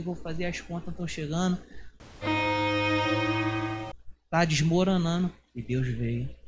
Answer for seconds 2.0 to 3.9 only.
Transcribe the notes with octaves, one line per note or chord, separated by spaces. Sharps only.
G#2 D#4
A2